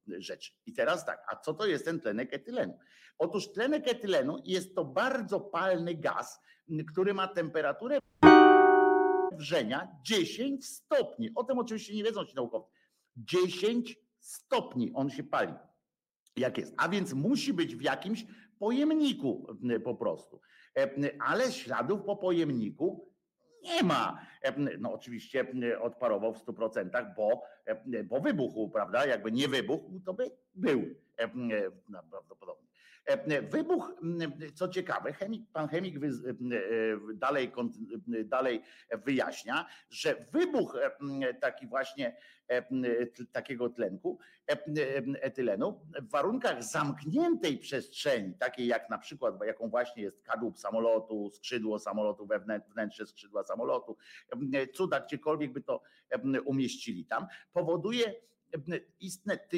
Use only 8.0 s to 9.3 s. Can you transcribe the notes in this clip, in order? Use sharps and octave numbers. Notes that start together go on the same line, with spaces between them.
D#4 F#4 G4 F#5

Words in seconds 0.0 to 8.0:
rzeczy. I teraz tak, a co to jest ten tlenek etylenu? Otóż tlenek etylenu jest to bardzo palny gaz, który ma temperaturę